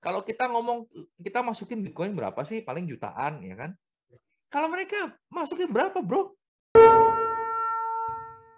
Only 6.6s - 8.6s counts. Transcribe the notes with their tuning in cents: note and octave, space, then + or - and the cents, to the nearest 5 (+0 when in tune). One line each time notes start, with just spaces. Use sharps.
A4 +45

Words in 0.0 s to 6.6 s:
Kalau kita ngomong kita masukin Bitcoin berapa sih? Paling jutaan ya kan? Kalau mereka masukin berapa, bro?